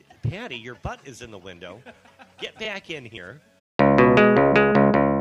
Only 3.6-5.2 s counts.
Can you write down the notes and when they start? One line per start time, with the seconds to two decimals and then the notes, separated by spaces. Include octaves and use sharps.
3.79 C#2
3.98 B2
4.17 G#3
4.37 C#2
4.56 G#3
4.75 C#2
4.94 C#2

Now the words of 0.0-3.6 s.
Patti. Your butt is in the window. Get back in here.